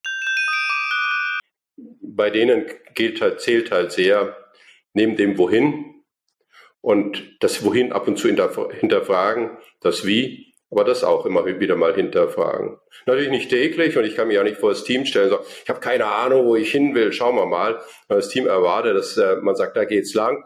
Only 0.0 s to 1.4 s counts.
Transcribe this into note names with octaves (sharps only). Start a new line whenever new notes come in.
G6 F7
G6 E7
D#7
D#6
D7
D6
F#6
F#6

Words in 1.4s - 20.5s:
bei denen gilt halt, zählt halt sehr, neben dem Wohin und das Wohin ab und zu hinterfragen, das Wie, aber das auch immer wieder mal hinterfragen. Natürlich nicht täglich und ich kann mich auch nicht vor das Team stellen und ich habe keine Ahnung, wo ich hin will, schauen wir mal. Und das Team erwartet, dass äh, man sagt, da geht's lang.